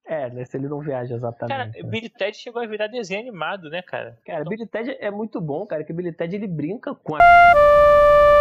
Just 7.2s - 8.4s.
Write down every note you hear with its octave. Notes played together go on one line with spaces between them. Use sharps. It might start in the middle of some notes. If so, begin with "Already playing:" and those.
Already playing: F5
D5